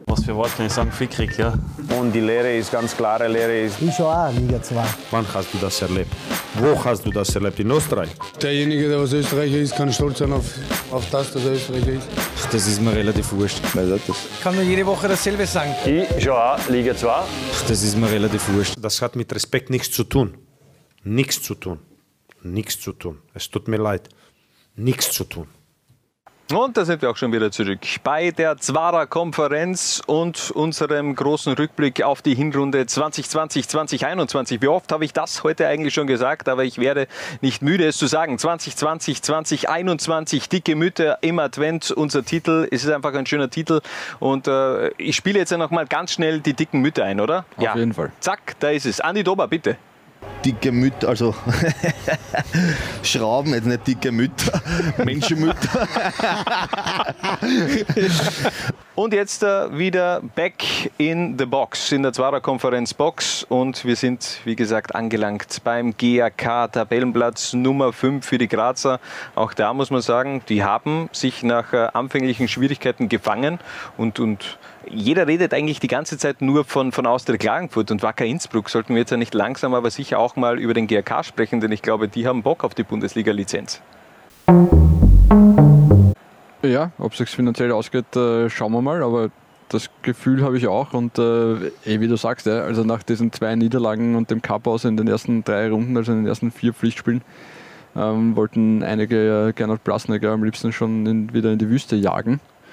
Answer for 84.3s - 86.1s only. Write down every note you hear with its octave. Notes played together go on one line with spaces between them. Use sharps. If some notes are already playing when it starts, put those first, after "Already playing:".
F3
D#2
F#1
G#3
D3
G2